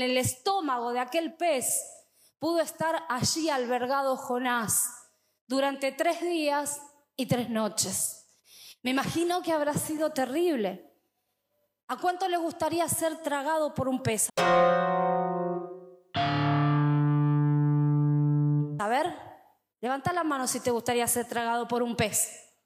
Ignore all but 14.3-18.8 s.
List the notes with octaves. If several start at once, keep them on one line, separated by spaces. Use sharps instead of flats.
F3 F#3 F#4 C5
D3 F5